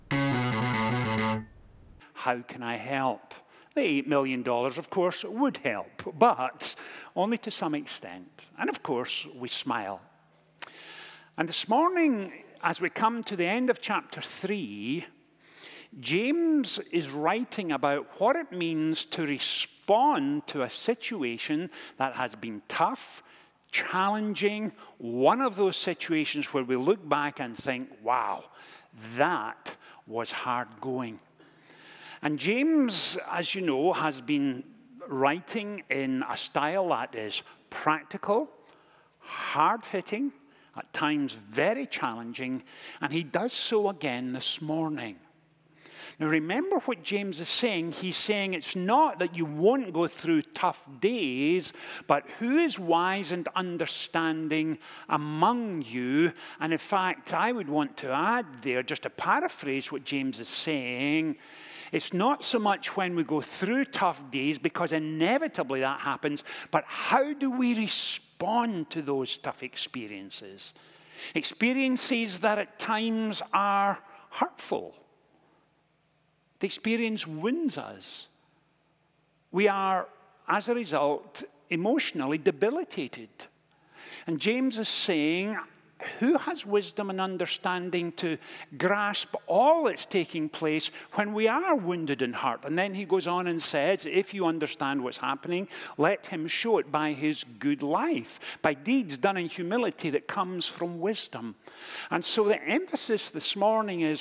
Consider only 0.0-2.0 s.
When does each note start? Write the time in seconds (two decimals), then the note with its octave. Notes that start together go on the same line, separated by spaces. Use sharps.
0.12 C#3
0.32 B2
0.52 A2
0.62 B2
0.74 A2
0.91 B2
1.05 A2
1.18 A2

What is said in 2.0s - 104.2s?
How can I help? The $8 million, of course, would help, but only to some extent. And of course, we smile. And this morning, as we come to the end of chapter 3, James is writing about what it means to respond to a situation that has been tough, challenging, one of those situations where we look back and think, wow, that was hard going. And James, as you know, has been writing in a style that is practical, hard hitting, at times very challenging, and he does so again this morning. Now, remember what James is saying. He's saying it's not that you won't go through tough days, but who is wise and understanding among you? And in fact, I would want to add there, just to paraphrase what James is saying, it's not so much when we go through tough days, because inevitably that happens, but how do we respond to those tough experiences? Experiences that at times are hurtful. The experience wounds us. We are, as a result, emotionally debilitated. And James is saying, who has wisdom and understanding to grasp all that's taking place when we are wounded and hurt? And then he goes on and says, If you understand what's happening, let him show it by his good life, by deeds done in humility that comes from wisdom. And so the emphasis this morning is